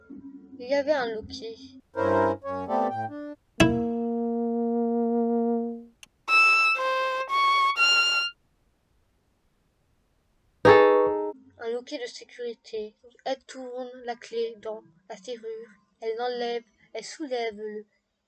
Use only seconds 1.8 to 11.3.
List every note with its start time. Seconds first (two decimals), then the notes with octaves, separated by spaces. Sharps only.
1.96 G2 C#4 E4 A#4 C5
2.44 F#2 C#4 C#5
2.68 A3 B3 C4 G4 A4 D5
2.90 A2 G5
3.09 D4
3.60 A#3 E4
6.30 E6
6.77 C5
7.30 C#6
7.78 F6
10.65 D#4 G#4 A4 B4 C#6